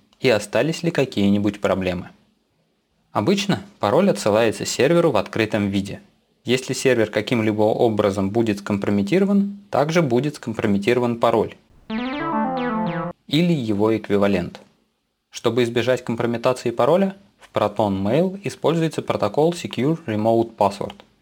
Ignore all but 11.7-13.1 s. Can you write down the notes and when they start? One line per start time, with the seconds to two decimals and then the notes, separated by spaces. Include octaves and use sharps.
11.90 A3
11.98 B3
12.05 C4
12.13 D4
12.20 D3 E4
12.32 A3 D4
12.44 F3 C4
12.57 E3 B3
12.69 F3 A3
12.86 E3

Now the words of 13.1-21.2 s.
или его эквивалент. Чтобы избежать компрометации пароля, в Proton Mail используется протокол Secure Remote Password,